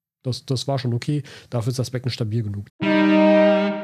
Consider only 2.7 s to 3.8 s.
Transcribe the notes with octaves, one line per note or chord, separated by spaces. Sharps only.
G3 D#4